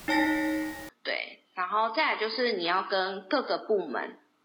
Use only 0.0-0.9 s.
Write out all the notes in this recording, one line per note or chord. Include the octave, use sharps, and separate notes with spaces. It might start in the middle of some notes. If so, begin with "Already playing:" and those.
D#4 C#5 A5 A#6 B6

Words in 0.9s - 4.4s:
对，然后再来就是你要跟各个部门